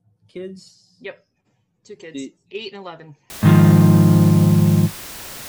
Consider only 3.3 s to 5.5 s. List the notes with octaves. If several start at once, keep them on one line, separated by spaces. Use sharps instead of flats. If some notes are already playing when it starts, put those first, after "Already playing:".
G#2 D#3 F3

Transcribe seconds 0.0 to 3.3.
kids? Yep, two kids, the, eight and eleven.